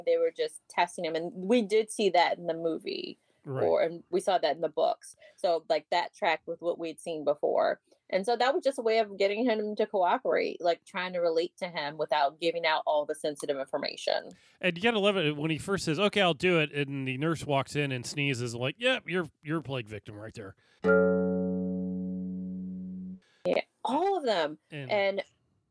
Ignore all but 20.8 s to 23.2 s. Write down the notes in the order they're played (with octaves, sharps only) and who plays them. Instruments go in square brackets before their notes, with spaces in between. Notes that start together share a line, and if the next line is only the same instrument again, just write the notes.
[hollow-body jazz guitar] F#2 [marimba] A4 C#5 F6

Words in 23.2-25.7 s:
yeah All of them. and, And